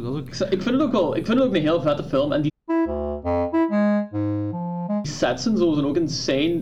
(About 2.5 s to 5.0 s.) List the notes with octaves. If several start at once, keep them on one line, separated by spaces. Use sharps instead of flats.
E4
D2
F2
E4
G#3
G#2
F3
G#3